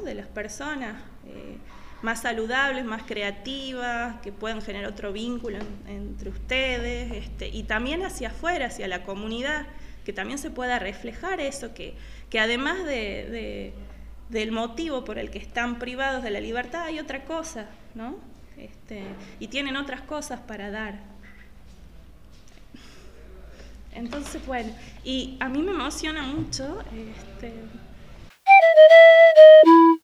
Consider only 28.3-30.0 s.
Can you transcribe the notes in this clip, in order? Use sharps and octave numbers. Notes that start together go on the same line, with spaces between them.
G5
E5
D#5
E5
D#5
E4